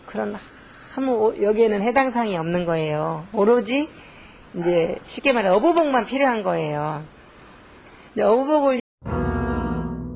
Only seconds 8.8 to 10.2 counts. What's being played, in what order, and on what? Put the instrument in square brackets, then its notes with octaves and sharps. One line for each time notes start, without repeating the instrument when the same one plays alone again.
[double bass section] F1 B1 E2 [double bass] B2 A#3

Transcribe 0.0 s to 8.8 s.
그런 아무 옷- 여기에는 해당 사항이 없는 거예요. 오로지 이제 쉽게 말해 어부복만 필요한 거예요. 어부복을